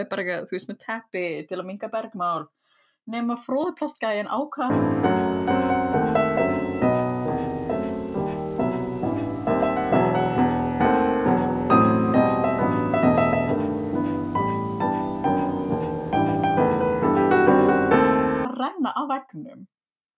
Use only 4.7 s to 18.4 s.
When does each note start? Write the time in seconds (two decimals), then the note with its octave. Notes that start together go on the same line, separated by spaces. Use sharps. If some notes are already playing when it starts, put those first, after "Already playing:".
Already playing: A1 G2 E3 A3 C4
5.03 F#2 F#3 A3 F#5
5.48 F#2 F#3 C4 F#5
5.70 F#5
5.93 D#2 D#3 A3 C4 F#5
6.15 E5
6.37 G1 F#2 F#3 A3 C4 E5
6.82 B1 B2 F#3 B3 D#5
7.25 E2 C3 D#3
7.69 F#2 F#3 A3 C4 E5
8.14 D#2 D#3 G3
8.58 C2 B2 F#3 B3 E5
9.03 A1 G2 E3
9.47 D#2 D#3 G3 C4 E5
9.62 E5
9.77 F#5
9.92 E1 E2 B2 F#3 E5
10.15 F#5
10.36 E1 E2 B2
10.80 D#2 D#3 A3 C4 F#5
11.26 E1 E2 B2 F#3
11.70 A1 A2 F#3 C4 D#6
12.14 E2 B2 G3 C4 D#5
12.44 E5
12.59 A1 G2 F#3 B3
12.94 E5
13.03 E1 E2 B2 A3 D#5
13.18 E5
13.33 E5
13.48 G2 D#3 A3
13.92 G1 G2 E3 B3
14.35 A1 A2 G3 B5
14.80 G2 E3 G3 B3 A5
15.24 G1 F#2 D#3 F#3 B3 G5
15.68 E1 D#2 D#3
16.13 A1 G2 E3 G3 G5
16.29 G5
16.43 G5
16.57 F#1 E2 D#3 A3 B4
16.80 B4
17.02 G2 E3 G3 B3 A4
17.17 G4
17.31 F#4
17.47 G1 F#2 D#3 G3 C4 F#4
17.69 F#4
17.91 D#2 D#3 A3 C4 A4